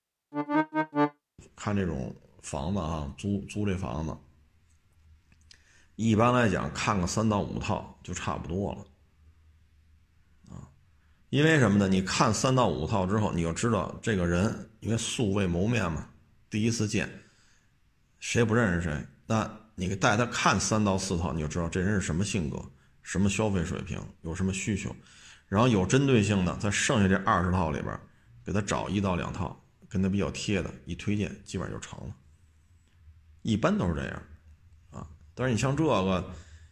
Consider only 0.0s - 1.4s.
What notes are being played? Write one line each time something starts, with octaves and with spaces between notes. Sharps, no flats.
D3 D4
D4
D#3 D#4
D#3 D#4
D3 D4